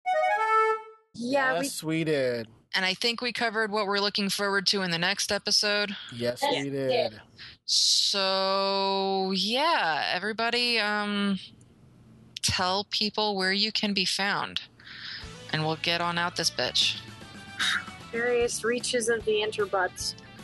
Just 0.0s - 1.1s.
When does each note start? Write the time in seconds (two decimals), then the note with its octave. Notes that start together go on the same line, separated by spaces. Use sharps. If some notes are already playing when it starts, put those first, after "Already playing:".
0.06 F#5
0.14 D#5
0.22 F#5
0.30 G#5
0.37 A4